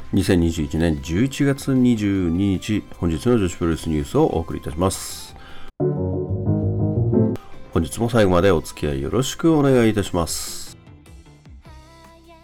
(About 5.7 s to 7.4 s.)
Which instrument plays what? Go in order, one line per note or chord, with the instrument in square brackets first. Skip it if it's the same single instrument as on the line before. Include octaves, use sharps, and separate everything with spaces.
[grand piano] D3 F#3
F#2
D3 F#3
G#1
G#2 D#3
G#1
G#2 D#3
A#1
A2 F#3 A3 C4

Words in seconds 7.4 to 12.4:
本日も最後までお付き合いよろしくお願いいたします。